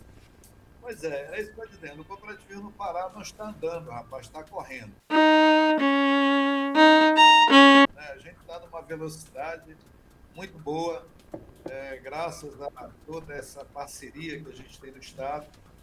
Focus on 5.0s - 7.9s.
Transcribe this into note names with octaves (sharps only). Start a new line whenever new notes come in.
D#4
C#4
D#4
A#5
C#4